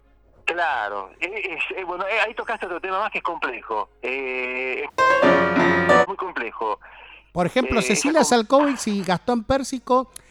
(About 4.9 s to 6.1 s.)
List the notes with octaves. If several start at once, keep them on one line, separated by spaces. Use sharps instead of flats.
C5
C#5
F#2 C#3 F3 D5
F#2 C#3 F3
F#3 B3 D5